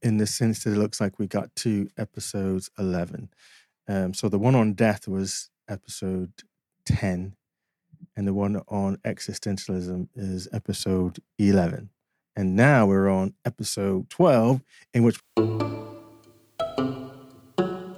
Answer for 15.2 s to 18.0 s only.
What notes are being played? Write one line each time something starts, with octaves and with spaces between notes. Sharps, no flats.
A2
D4
E5
C3
F#3